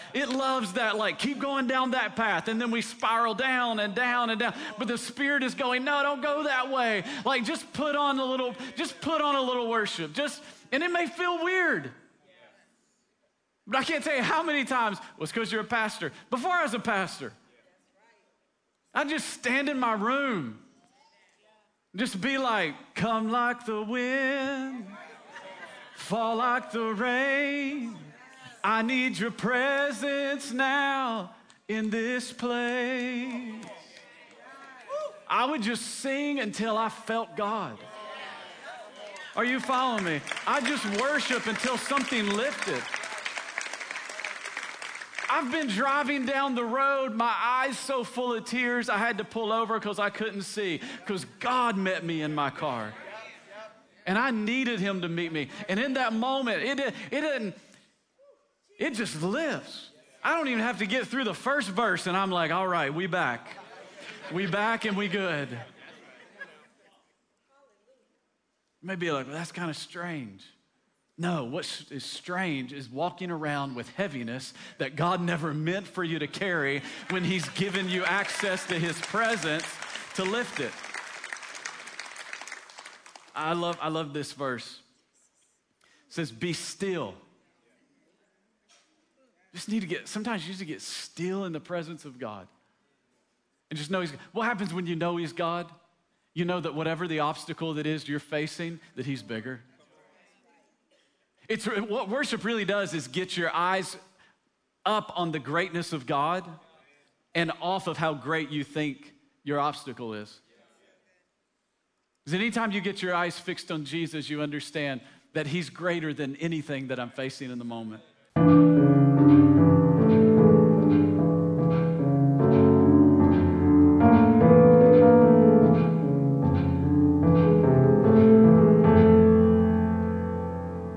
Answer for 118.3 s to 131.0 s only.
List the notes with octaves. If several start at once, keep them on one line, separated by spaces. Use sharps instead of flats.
E3 D4
C#3
G2
E3
A2 A3
E3 G#3
G2
E3
E3
C#3
F#2 A3
D3
F2
D3
A2 A#3
E3 B3
G2 B3
A#3
E3 A3
G#3
E3
C#3
F2
D3
E3
G#3
C3
G#3
A2 A3
A3
E3
G#3
F2 A3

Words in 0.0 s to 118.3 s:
It loves that, like keep going down that path, and then we spiral down and down and down. But the spirit is going, no, don't go that way. Like just put on a little, just put on a little worship. Just and it may feel weird. But I can't tell you how many times was because you're a pastor. Before I was a pastor, I'd just stand in my room, just be like, come like the wind, fall like the rain. I need your presence now in this place. I would just sing until I felt God. Are you following me? I just worship until something lifted. I've been driving down the road, my eyes so full of tears, I had to pull over because I couldn't see, because God met me in my car. And I needed him to meet me. And in that moment, it, it didn't, it just lifts. I don't even have to get through the first verse, and I'm like, all right, we back. We back and we good. Maybe like, well, that's kind of strange. No, what is strange is walking around with heaviness that God never meant for you to carry when He's given you access to His presence to lift it. I love, I love this verse. It says, Be still. Just need to get, sometimes you need to get still in the presence of God. And just know He's, what happens when you know He's God? You know that whatever the obstacle that is you're facing, that He's bigger. It's what worship really does is get your eyes up on the greatness of God and off of how great you think your obstacle is. Because anytime you get your eyes fixed on Jesus, you understand that He's greater than anything that I'm facing in the moment.